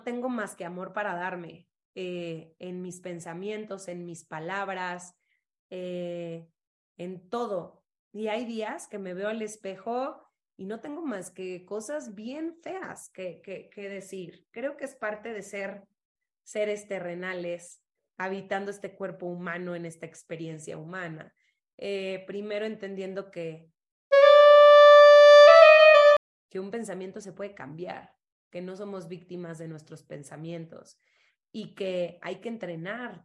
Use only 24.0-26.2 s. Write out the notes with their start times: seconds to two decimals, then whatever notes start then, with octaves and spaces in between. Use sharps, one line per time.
24.12 C#5
24.23 D5
25.48 E5
25.62 D#5
25.78 D#5
25.94 D5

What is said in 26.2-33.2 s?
que un pensamiento se puede cambiar, que no somos víctimas de nuestros pensamientos, y que hay que entrenar